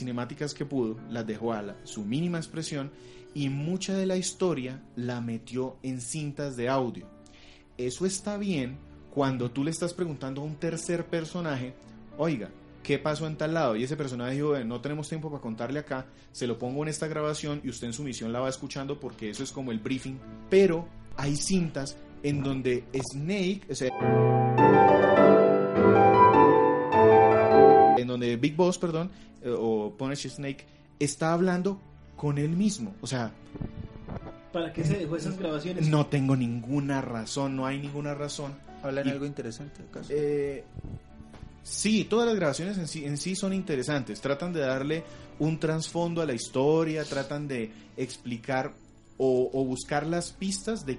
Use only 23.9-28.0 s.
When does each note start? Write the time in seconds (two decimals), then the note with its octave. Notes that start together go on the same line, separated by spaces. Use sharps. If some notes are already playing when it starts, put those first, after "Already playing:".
Already playing: G5
24.00 B2 A3
24.58 D3 G3 B3 A5
24.73 G5
24.88 D5
25.02 D5
25.16 D3 G3 B3 E5
25.75 A2 G3 B3
25.95 G5
26.14 B5
26.33 D3 B3 A5
26.92 A2 A3 A5
27.11 G5
27.31 E5
27.51 D3 A3 G4
27.70 G4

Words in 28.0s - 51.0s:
en donde Big Boss, perdón, eh, o Punish Snake, está hablando con él mismo. O sea, ¿Para qué se dejó esas grabaciones? no tengo ninguna razón, no hay ninguna razón. ¿Hablan Y- algo interesante acaso? Eh, sí, todas las grabaciones en sí, en sí son interesantes. Tratan de darle un trasfondo a la historia, tratan de explicar o, o buscar las pistas de